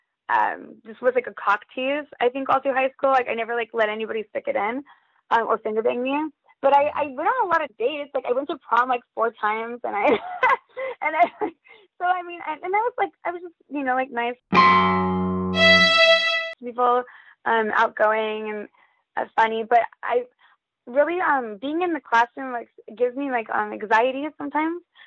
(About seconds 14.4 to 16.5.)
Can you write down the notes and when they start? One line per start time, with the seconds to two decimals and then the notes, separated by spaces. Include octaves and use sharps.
14.52 F#2 G4 C6
15.56 E5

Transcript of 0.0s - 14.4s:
um just was like a cock tease. I think all through high school, like I never like let anybody stick it in um, or finger bang me. But I I went on a lot of dates. Like I went to prom like four times, and I and I so I mean and, and I was like I was just you know like nice